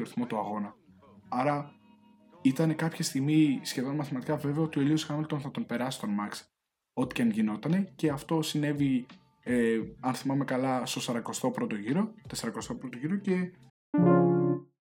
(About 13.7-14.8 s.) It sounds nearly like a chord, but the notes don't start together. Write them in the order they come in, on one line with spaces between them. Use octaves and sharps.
D4 F3 C#3 F4 C#4